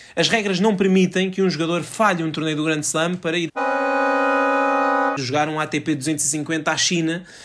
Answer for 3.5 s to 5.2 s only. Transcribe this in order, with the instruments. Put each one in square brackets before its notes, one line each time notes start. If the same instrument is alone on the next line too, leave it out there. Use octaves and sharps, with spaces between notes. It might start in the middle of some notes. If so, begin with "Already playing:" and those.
[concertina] C4 C#4 B4 D#5